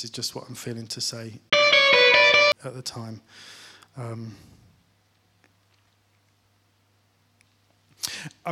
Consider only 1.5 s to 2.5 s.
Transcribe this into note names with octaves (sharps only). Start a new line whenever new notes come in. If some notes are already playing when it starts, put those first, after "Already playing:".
D5
C#5
B4
D5
D5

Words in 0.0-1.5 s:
is just what I'm feeling to say